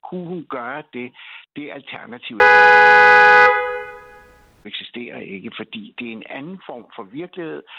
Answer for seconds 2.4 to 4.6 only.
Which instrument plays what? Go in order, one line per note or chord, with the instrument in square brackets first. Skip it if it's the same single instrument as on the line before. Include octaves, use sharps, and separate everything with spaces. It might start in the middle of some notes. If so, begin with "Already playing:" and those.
Already playing: [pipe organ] G#4 B4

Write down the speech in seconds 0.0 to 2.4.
kunne hun gøre det? Det alternativ